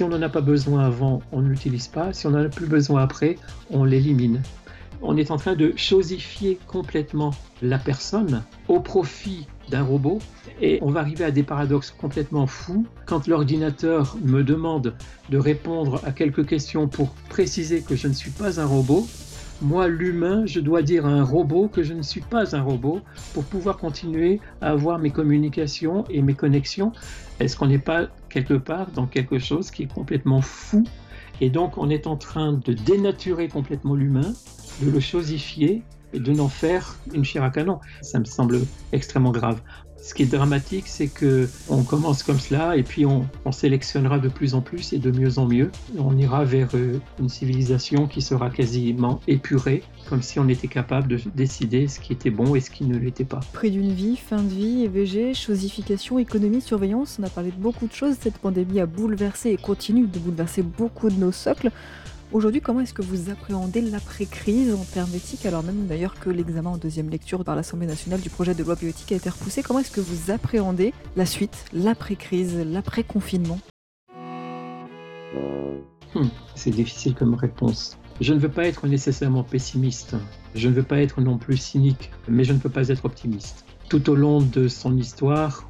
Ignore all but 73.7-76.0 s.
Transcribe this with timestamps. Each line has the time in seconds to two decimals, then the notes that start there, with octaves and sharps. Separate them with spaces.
74.12 E3 B3 F#4
74.89 E3 G#4 B4
75.33 C#2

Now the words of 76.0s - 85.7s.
Hmm, C'est difficile comme réponse. Je ne veux pas être nécessairement pessimiste, je ne veux pas être non plus cynique, mais je ne peux pas être optimiste. Tout au long de son histoire,